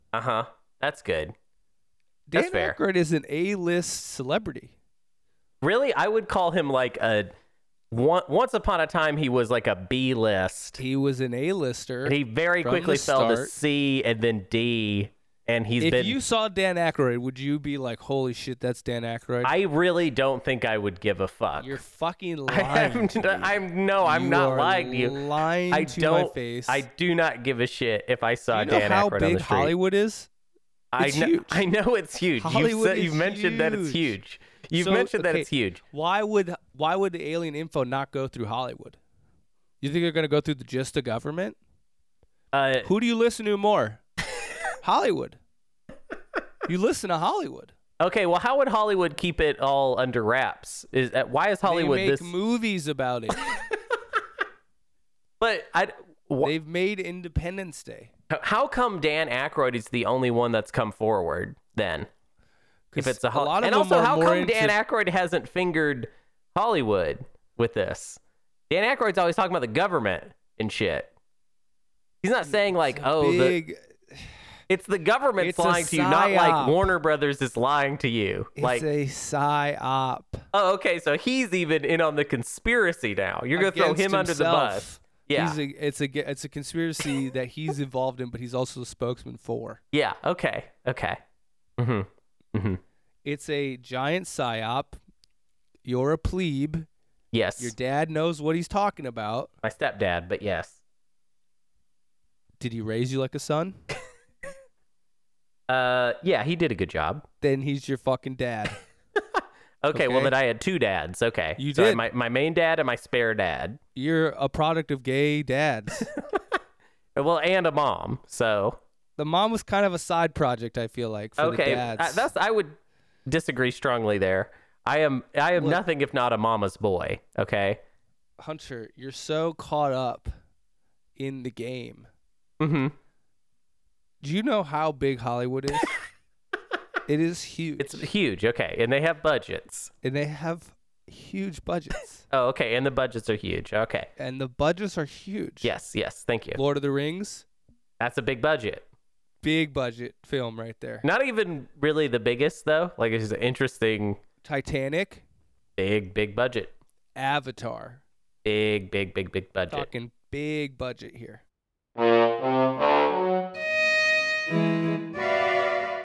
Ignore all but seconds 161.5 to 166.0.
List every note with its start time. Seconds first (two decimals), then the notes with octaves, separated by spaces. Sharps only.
161.98 A#2
162.41 C3
162.78 D2
163.11 F#3
163.59 D#5
164.49 E3 G#3
165.16 F#4 G4 B4 D5 E5 F5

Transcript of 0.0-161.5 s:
Uh huh. That's good. Dan That's fair. Aykroyd is an A-list celebrity. Really, I would call him like a. Once upon a time, he was like a B list. He was an A-lister. He very quickly fell to. C and then D, and he's if been. If you saw Dan Aykroyd, would you be like, "Holy shit, that's Dan Aykroyd"? I really don't think I would give a fuck. You're fucking lying. me. I'm no, I'm You not lying to you. Lying I to don't. my face. I do not give a shit if I saw you know Dan Aykroyd on the street. How big Hollywood is? I It's know, huge. I know it's huge. Hollywood you've, said, you've mentioned that it's huge. huge. You've So, mentioned that it's huge. Why would why would the alien info not go through Hollywood? You think they're gonna go through the just the government? Uh, Who do you listen to more? Hollywood. You listen to Hollywood. okay, well, how would Hollywood keep it all under wraps? Is uh, why is Hollywood they make this? movies about it. but I. Wh- They've made Independence Day. How come Dan Aykroyd is the only one that's come forward then? If it's a, a lot of and also how come into- Dan Aykroyd hasn't fingered Hollywood with this? Dan Aykroyd's always talking about the government and shit. He's not saying like, oh, the, it's the government It's lying to you, not like. Warner Brothers is lying to you. It's like, a psyop. oh, okay, so he's even in on the conspiracy now. You're gonna throw him against under the bus. Yeah, He's a, it's a it's a conspiracy that he's involved in, but he's also the spokesman for. yeah, okay, okay. Mm-hmm. Mm-hmm. It's a giant psyop. You're a plebe. Yes. Your dad knows what he's talking about. My stepdad, but yes. Did he raise you like a son? Uh, yeah, he did a good job. Then he's your fucking dad. Okay, well Okay. then I had two dads. Okay, You So did. my my main dad and my spare dad. You're a product of gay dads. Well, and a mom. So the mom was kind of a side project, I feel like, for the okay, dads. uh, that's I would disagree strongly there. I am I am Look. nothing if not a mama's boy. Okay. Hunter, you're so caught up in the game. Mm-hmm. Do you know how big Hollywood is? It is huge. It's huge. Okay, and they have budgets. and they have huge budgets. Oh, okay, and the budgets are huge. Okay. and the budgets are huge. Yes, yes. Thank you. Lord of the Rings, That's a big budget. big budget film right there. Not even really the biggest though. Like it's an interesting, Titanic, big, big budget. Avatar. Big, big, big, big budget. Talking big budget here.